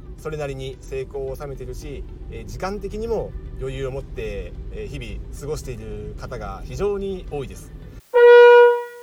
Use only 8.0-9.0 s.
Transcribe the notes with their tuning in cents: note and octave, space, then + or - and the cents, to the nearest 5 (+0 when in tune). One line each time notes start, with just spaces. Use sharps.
B4 -45